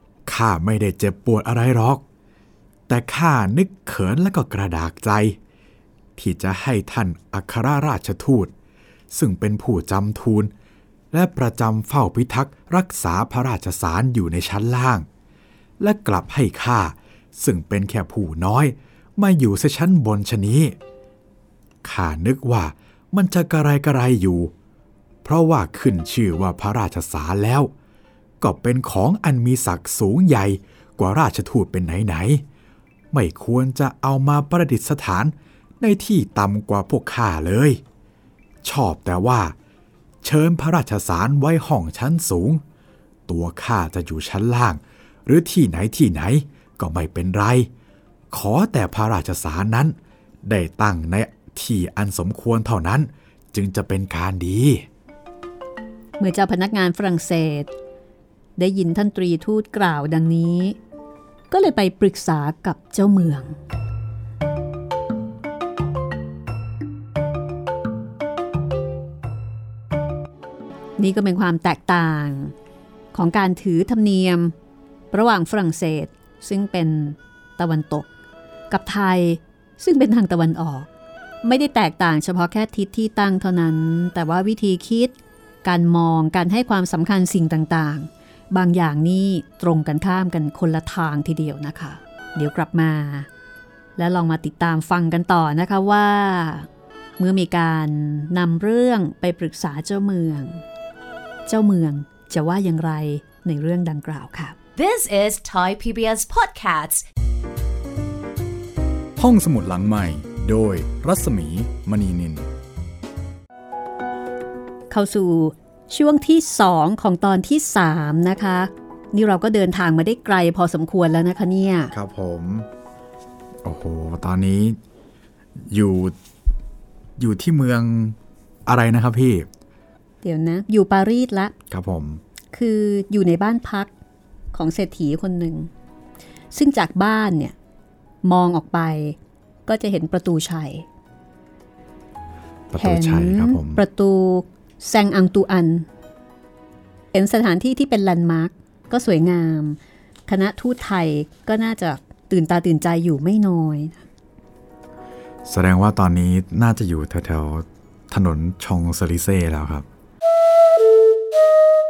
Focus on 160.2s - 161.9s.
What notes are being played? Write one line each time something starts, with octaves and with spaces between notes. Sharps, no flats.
E5
A4
D#5